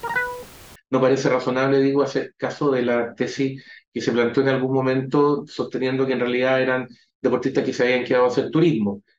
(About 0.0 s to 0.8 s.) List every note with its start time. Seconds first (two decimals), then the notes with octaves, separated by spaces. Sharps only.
0.03 A#4
0.09 A#5
0.16 B4